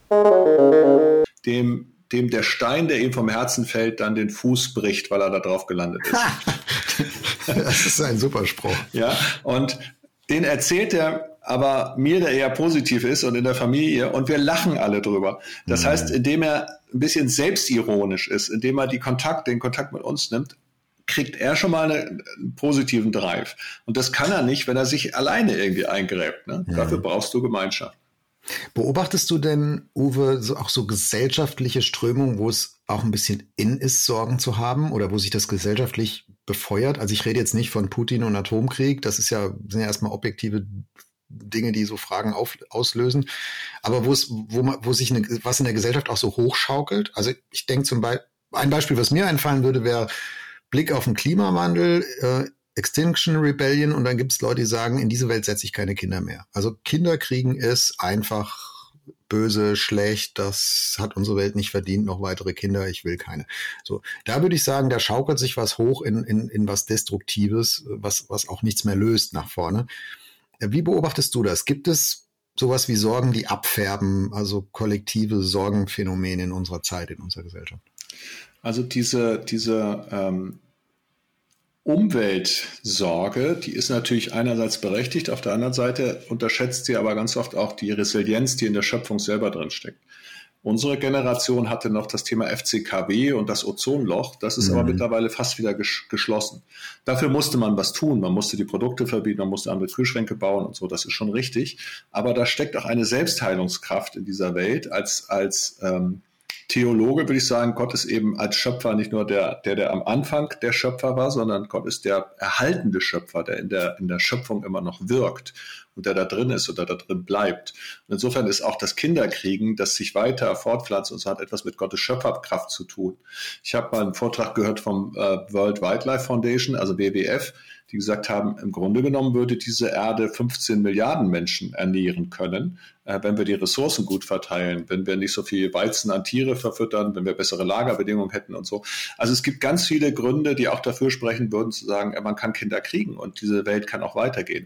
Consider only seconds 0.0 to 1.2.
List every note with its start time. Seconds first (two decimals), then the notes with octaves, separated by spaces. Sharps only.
0.11 G#3
0.24 G#3
0.31 F#3
0.45 D#3
0.58 C#3
0.72 D#3
0.83 C#3
0.97 D#3